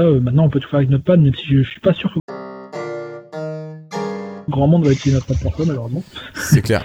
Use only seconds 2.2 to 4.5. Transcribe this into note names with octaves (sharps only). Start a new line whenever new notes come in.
C2
A#2 D3
D#3
G2 C#3 A#4 G#5 C6 D6